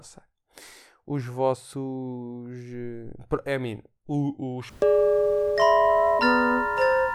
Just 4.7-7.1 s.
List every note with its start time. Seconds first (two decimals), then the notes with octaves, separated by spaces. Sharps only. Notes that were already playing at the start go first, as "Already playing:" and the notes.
4.82 G#4 D5
5.58 E5 B5 C6 A#6
6.21 B3 A#5 F6 A6
6.78 C5 A#5 A6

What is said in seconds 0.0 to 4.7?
sei. Os vossos. É, I mean, os